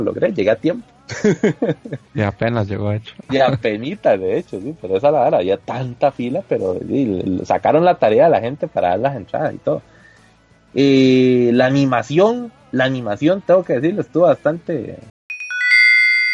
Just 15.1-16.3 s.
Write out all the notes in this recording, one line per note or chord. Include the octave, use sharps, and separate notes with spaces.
D#7
D#7
F#6
B6
C7